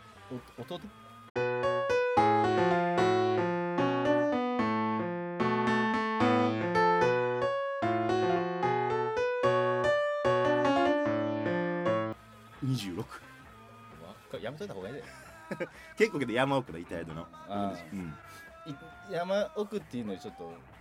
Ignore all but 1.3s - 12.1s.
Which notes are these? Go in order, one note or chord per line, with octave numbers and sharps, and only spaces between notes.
B2 B4
C#5
B4
A2 G#4
F#4
F3
F4
A2 F#4
F3
B2 C#4
D4
B3
A2 A3
F3
B2 A3
A3
A3
A2 B3
F3
A4
B2 B4
C#5
A2 F4
F#4
F3
F4
F#4
B2 G#4
A4
B4
B2 C#5
D5
B2 C#5
D4
C#4
F4
D4
A2
F3
A2 C#5